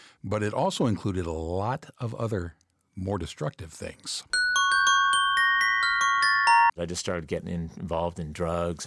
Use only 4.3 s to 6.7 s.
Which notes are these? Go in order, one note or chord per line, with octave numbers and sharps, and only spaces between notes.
F#6
C#6
G6
C#6
G7
A#6
B6
F6
C#6
A6
A#5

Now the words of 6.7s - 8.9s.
I just started getting involved in drugs